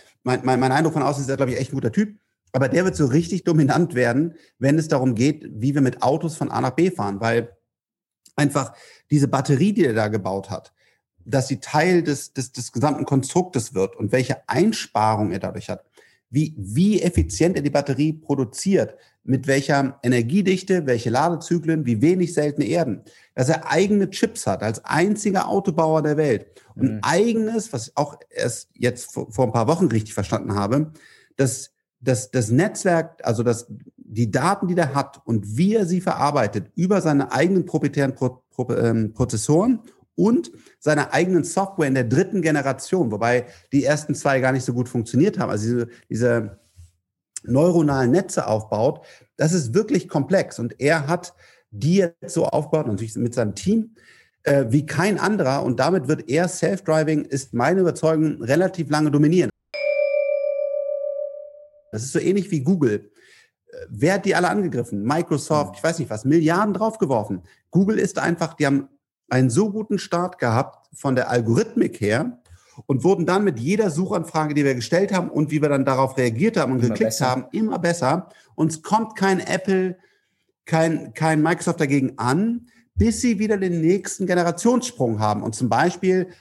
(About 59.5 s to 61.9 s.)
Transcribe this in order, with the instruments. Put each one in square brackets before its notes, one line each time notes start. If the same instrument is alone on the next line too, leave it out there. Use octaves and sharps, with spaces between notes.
[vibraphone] C#5 D5